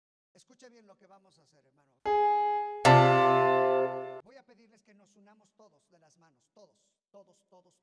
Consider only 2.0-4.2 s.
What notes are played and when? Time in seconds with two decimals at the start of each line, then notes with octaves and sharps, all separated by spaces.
2.06 G#4
2.85 C3 F4 D5 A5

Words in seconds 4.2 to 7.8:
Voy a pedirles que nos unamos todos de las manos, todos, todos, todos,